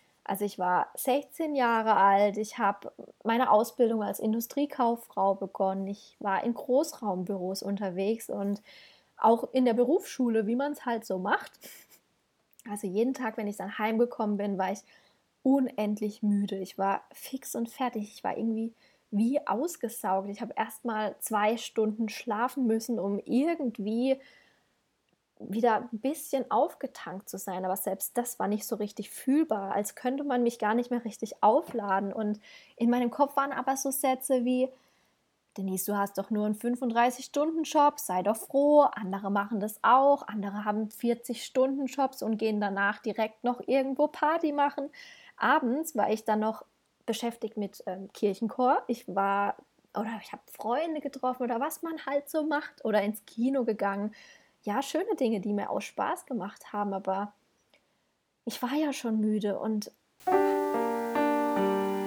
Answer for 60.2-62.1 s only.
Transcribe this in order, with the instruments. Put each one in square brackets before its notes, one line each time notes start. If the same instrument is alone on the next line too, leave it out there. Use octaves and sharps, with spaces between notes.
[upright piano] F#4
[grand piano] D4 [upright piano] G4
[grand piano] A#3
D4
G3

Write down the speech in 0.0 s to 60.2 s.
Also ich war 16 Jahre alt, ich habe meine Ausbildung als Industriekauffrau begonnen, ich war in Großraumbüros unterwegs und auch in der Berufsschule, wie man es halt so macht. Also jeden Tag, wenn ich dann heimgekommen bin, war ich unendlich müde. Ich war fix und fertig. Ich war irgendwie wie ausgesaugt. Ich habe erst mal zwei Stunden schlafen müssen, um irgendwie wieder ein bisschen aufgetankt zu sein. Aber selbst das war nicht so richtig fühlbar, als könnte man mich gar nicht mehr richtig aufladen. Und in meinem Kopf waren aber so Sätze wie, Denise, du hast doch nur einen 35-Stunden-Job, sei doch froh. Andere machen das auch. Andere haben 40-Stunden-Jobs und gehen danach direkt noch irgendwo Party machen. Abends war ich dann noch beschäftigt mit ähm, Kirchenchor. Ich war oder ich habe Freunde getroffen oder was man halt so macht oder ins Kino gegangen. Ja, schöne Dinge, die mir auch Spaß gemacht haben, aber ich war ja schon müde und